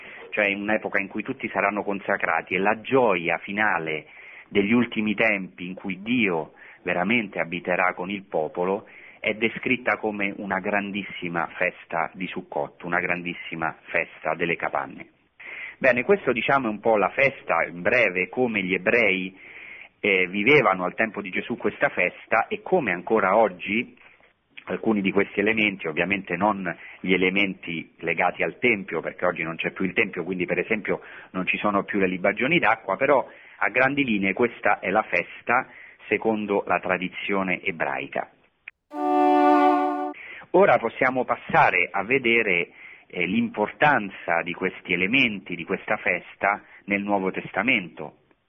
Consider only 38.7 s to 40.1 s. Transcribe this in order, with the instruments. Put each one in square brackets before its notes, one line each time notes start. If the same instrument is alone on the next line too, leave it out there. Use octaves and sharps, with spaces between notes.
[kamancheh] D4 F#4